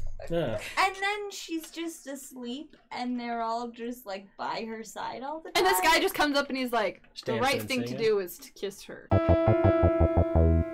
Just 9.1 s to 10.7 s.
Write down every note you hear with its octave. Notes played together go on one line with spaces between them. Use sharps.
G2 E4
F2 E4
A2 F4
G2 E4
F2
E2
F2
E2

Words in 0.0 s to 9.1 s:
Yeah. And then she's just asleep, and they're all just like by her side all the time. And this guy just comes up and he's like, Just the dancing right thing to singing. do is to kiss her.